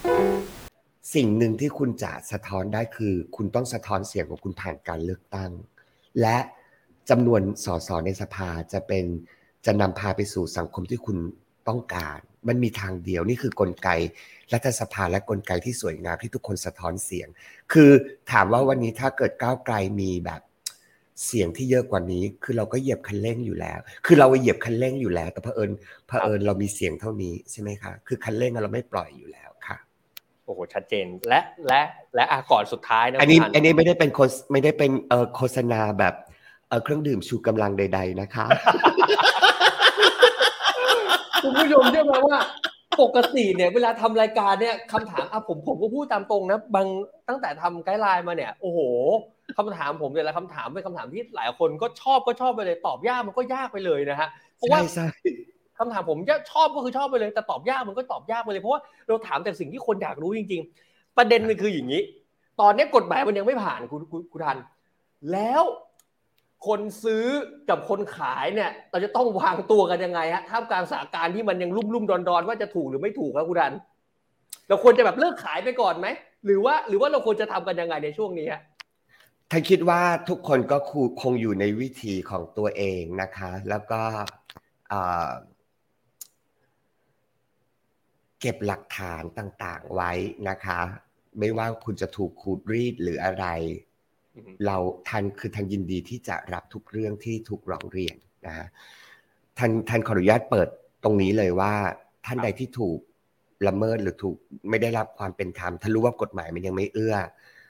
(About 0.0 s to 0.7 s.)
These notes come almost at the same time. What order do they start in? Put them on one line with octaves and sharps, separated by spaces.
F4 B4 G#4 F#4 G3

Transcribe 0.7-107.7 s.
สิ่งหนึ่งที่คุณจะสะท้อนได้คือ คุณต้องสะท้อนเสียงของคุณผ่านการเลือกตั้งและจำนวนสสในสภาจะเป็นจะนำพาไปสู่สังคมที่คุณต้องการ มันมีทางเดียวนี่คือกลไกรัฐสภาและกลไกที่สวยงามที่ทุกคนสะท้อนเสียงคือถามว่าวันนี้ถ้าเกิดก้าวไกลมีแบบเสียงที่เยอะกว่านี้ คือเราก็เหยียบคันเร่งอยู่แล้ว คือเราเหยียบคันเร่งอยู่แล้ว แต่เผอิญเผอิญเรามีเสียงเท่านี้ใช่ไหมคะ คือคันเร่งเราไม่ปล่อยอยู่แล้วค่ะโอ้โห ชัดเจน และและและอาก่อนสุดท้ายนะอันนี้อันนี้ไม่ได้เป็นโฆษไม่ได้เป็นเอ่อโฆษณาแบบเอ่อเครื่องดื่มชูกำลังใด ๆ นะคะคุณผู้ชมเชื่อไหมว่าปกติเนี่ยเวลาทำรายการเนี่ยคำถามอะผมผมก็พูดตามตรงนะบางตั้งแต่ทำไกด์ไลน์มาเนี่ยโอ้โหคำถามผมแต่ละคำถามเป็นคำถามที่หลายคนก็ชอบก็ชอบไปเลย ตอบยากมันก็ยากไปเลยนะฮะเพราะว่าใช่ใช่คำถามผมจะชอบก็คือชอบไปเลย แต่ตอบยากมันก็ตอบยากไปเลยเพราะว่าเราถามแต่สิ่งที่คนอยากรู้จริง ๆ ประเด็นมันคืออย่างนี้ตอนนี้กฎหมายมันยังไม่ผ่านคุณคุณคุณทันแล้วคนซื้อกับคนขายเนี่ยเราจะต้องวางตัวกันยังไงฮะท่ามกลางสถานการณ์ที่มันยังรุ่มรุ่มดอนดอนว่าจะถูกหรือไม่ถูกครับคุณทันเราควรจะแบบเลิกขายไปก่อนไหมหรือว่าหรือว่าเราควรจะทำกันยังไงในช่วงนี้ฮะท่านคิดว่าทุกคนก็คคงอยู่ในวิธีของตัวเองนะคะ แล้วก็เก็บหลักฐานต่างๆไว้นะคะไม่ว่าคุณจะถูกขูดรีดหรืออะไรเราทันคือทันยินดีที่จะรับทุกเรื่องที่ถูกร้องเรียนนะฮะท่านท่านขออนุญาตเปิดตรงนี้เลยว่าท่านใดที่ถูกละเมิดหรือถูกไม่ได้รับความเป็นธรรมท่านรู้ว่ากฎหมายมันยังไม่เอื้อ